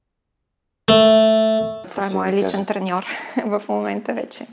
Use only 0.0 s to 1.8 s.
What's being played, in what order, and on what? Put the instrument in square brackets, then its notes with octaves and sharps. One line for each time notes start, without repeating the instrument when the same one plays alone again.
[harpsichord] A3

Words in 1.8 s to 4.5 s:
Това е да личен треньор в момента вече.